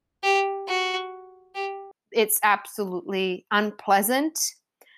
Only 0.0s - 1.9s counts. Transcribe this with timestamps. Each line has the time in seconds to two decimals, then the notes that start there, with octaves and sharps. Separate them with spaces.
0.23 G4
0.68 F#4
1.55 G4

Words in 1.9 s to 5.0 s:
it's absolutely unpleasant.